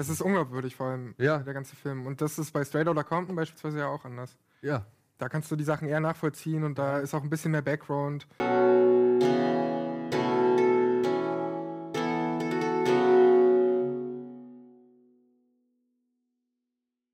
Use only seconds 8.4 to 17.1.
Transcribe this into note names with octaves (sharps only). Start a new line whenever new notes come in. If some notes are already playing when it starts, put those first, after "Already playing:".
Already playing: B2 F#3 C#4 F#4 A4
C#3 E3 B3
B2 A3 C#4 E4 B4
A4
E3 C#4 E4
E3 B3 E4 A4
A4
F#4
A4
C#3 F#3 B3 F#4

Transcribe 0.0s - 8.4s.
Das ist unglaubwürdig, vor allem Ja. der ganze Film. Und das ist bei Straight Outta Compton beispielsweise ja auch anders. ja. Da kannst du die Sachen eher nachvollziehen und da ist auch ein bisschen mehr Background.